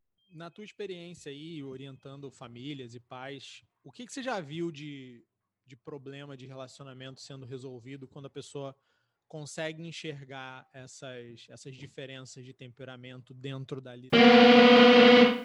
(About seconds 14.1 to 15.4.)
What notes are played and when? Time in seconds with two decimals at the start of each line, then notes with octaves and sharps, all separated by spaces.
14.14 A#3 B3